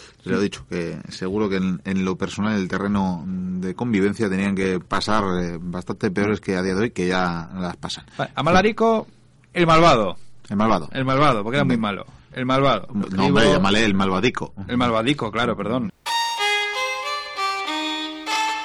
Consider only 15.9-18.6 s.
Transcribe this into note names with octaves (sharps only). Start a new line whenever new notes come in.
A#5
G#4
C5
D5
G4
D#4
A4